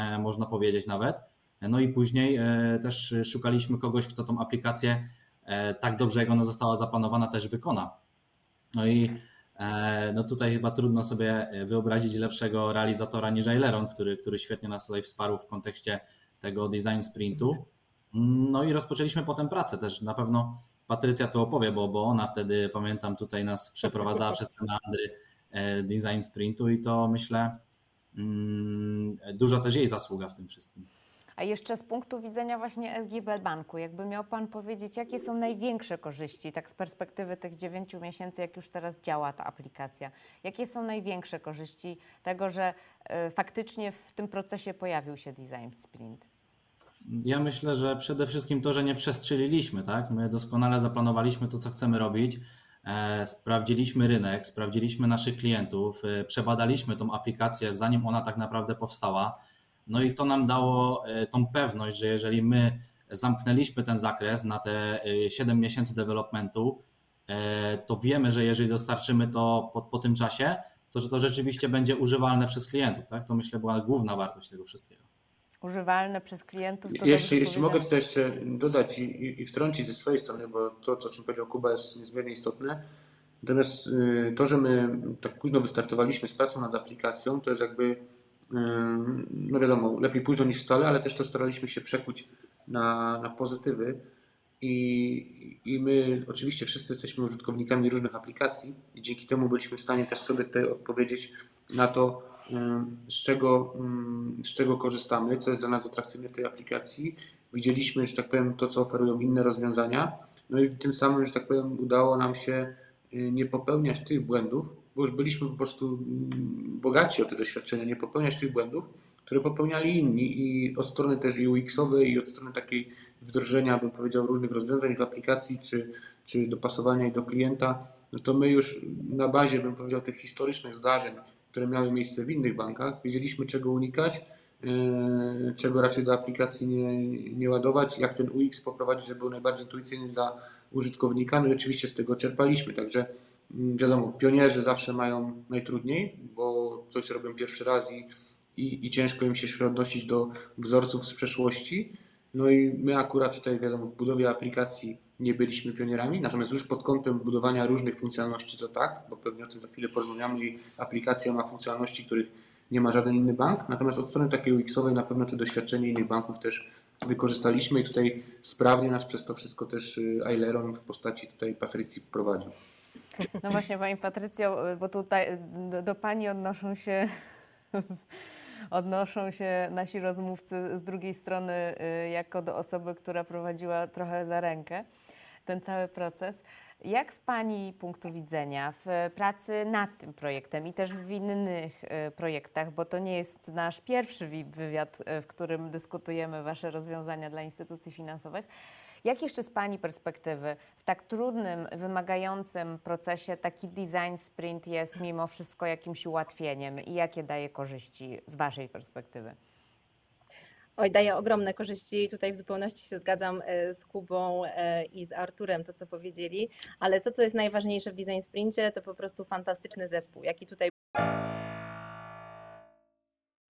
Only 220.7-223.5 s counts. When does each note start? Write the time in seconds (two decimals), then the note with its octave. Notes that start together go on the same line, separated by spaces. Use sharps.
220.95 A1 D5 F5 G#5